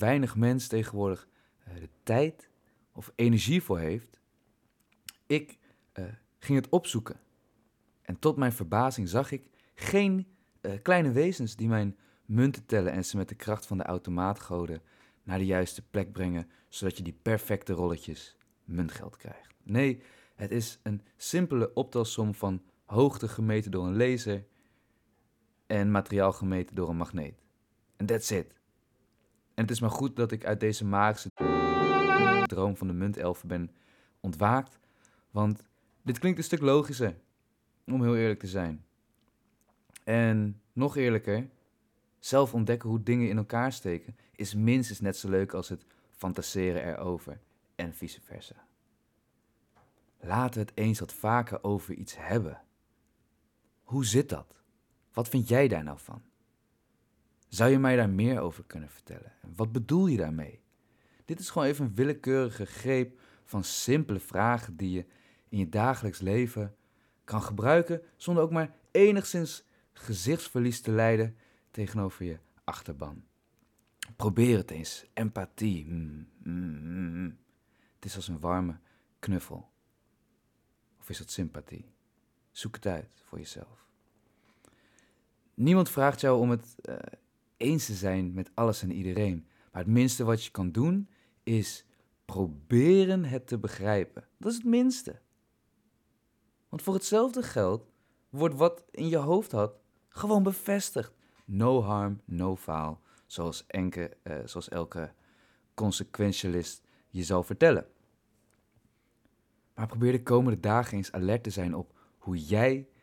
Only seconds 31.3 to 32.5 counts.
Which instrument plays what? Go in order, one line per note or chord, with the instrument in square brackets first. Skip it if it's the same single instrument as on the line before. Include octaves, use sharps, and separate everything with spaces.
[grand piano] E2 D3 A#3 C#4 F#4 [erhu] G4
[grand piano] E2 D3 A#3 C#4 F#4
A#2 G3 A#3